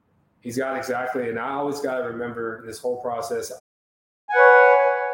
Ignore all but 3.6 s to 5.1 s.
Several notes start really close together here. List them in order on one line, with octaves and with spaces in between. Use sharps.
G#5 F#5 B4 C#5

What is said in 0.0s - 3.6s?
He's got exactly, and I always got to remember this whole process.